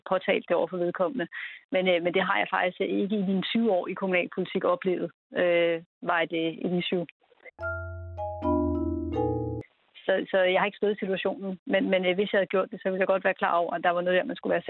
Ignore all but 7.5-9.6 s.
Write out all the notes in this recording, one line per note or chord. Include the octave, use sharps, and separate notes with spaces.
F2 E5 F6
D#5 G#5
E2 B3 D4 F4 D#5 B5
E4
A#2 D#4 A4 B4 G5 G#5